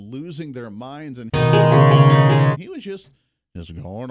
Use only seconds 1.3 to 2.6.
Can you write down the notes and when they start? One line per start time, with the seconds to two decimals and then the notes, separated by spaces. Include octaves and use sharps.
1.34 B2 D#3 D#4
1.53 G#3
1.72 C#3
1.91 C#3
2.10 D#4
2.29 G#3